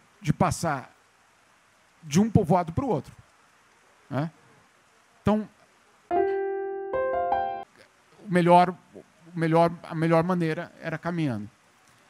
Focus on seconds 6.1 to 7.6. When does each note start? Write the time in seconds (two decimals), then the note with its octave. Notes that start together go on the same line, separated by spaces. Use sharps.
6.11 F4
6.16 G4
6.93 C5
7.13 F5
7.32 G5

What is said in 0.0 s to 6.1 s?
de passar de um povoado para o outro. Né? Então,